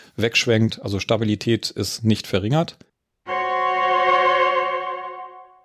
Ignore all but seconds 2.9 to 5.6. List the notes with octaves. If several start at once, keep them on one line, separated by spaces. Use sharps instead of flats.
F#4 C5 C#5 F#5 C6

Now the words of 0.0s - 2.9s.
wegschwenkt. Also Stabilität ist nicht verringert.